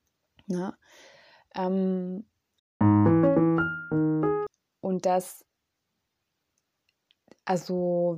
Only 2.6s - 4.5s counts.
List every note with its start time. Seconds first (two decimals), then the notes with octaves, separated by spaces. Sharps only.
2.81 G#2
3.06 E3
3.23 C#4
3.36 E3
3.58 F6
3.91 D#3
4.23 G#4